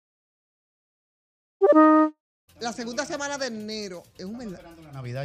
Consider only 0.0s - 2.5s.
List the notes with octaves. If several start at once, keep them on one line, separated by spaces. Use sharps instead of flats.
G4
D5
D#4